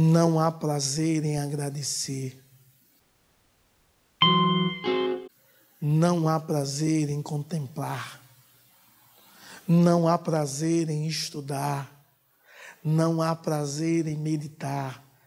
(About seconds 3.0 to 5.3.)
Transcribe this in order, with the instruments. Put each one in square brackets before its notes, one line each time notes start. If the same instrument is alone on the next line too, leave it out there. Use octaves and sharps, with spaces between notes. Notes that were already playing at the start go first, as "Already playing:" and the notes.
[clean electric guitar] E3 F#3 [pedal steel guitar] C6
[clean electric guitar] C4 F#4 G#4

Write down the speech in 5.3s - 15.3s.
não há prazer em contemplar, não há prazer em estudar, não há prazer em meditar